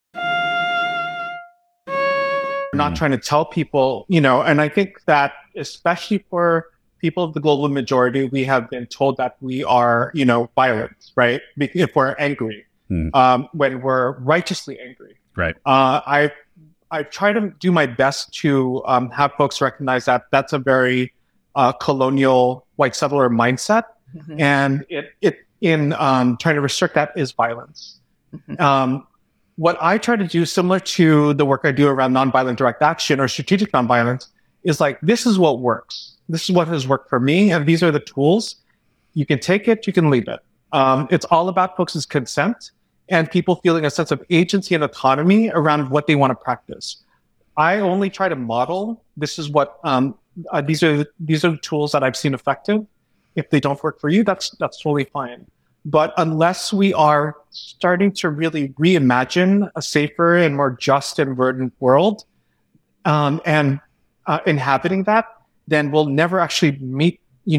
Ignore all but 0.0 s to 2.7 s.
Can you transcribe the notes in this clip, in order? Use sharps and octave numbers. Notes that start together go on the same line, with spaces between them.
F5
C#5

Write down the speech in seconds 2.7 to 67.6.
mm. not hmm. trying to tell people, you know, and I think that especially for people of the global majority, we have been told that we are, you know, violent, right? If we're angry, mm. um, when we're righteously angry. Right. Uh, I I try to do my best to um, have folks recognize that that's a very uh, colonial white settler mindset, mm-hmm. and it it in um, trying to restrict that is violence. Mm-hmm. Um, what I try to do, similar to the work I do around nonviolent direct action or strategic nonviolence, is like this is what works. This is what has worked for me, and these are the tools. You can take it, you can leave it. Um, it's all about folks' consent and people feeling a sense of agency and autonomy around what they want to practice. I only try to model. This is what um, uh, these are. These are the tools that I've seen effective. If they don't work for you, that's that's totally fine. But unless we are starting to really reimagine a safer and more just and verdant world, um, and uh, inhabiting that, then we'll never actually meet, you